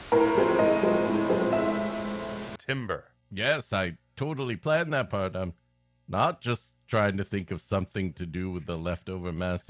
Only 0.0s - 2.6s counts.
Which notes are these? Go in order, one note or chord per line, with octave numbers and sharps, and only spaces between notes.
A2 A#4
F3 G#3 C4
A2 D#5
F3 G#3 C4
A2
F3 G#3 C4
A2 E5